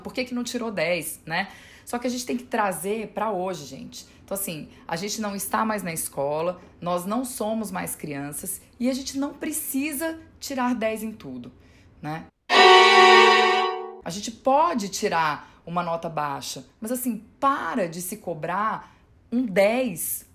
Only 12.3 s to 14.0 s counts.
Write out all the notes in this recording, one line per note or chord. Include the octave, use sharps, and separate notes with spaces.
A3 F#4 G4 A#4 B5